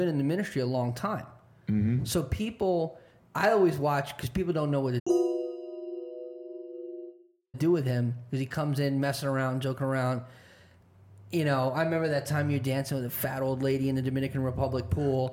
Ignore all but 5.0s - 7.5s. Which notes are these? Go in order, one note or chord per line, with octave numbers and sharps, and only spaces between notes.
F4 F#4 B4 D#5